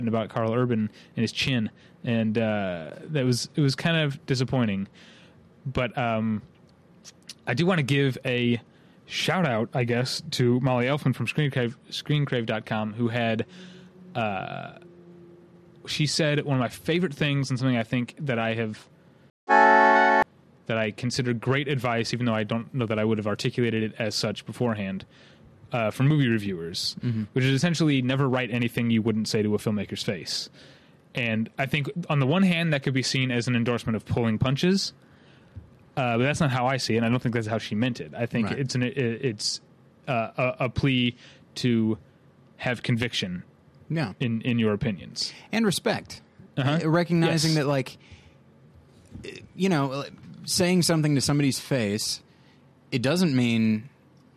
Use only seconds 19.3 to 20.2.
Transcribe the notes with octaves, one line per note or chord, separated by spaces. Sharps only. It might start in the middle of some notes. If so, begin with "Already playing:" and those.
A3 C#4 F#4 A4 G#5
F#5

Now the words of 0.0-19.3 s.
and about Karl Urban and his chin, and uh, that was it was kind of disappointing. But um, I do want to give a shout out, I guess, to Mali Elfman from Screencrave, ScreenCrave.com, who had. Uh, she said one of my favorite things and something I think that I have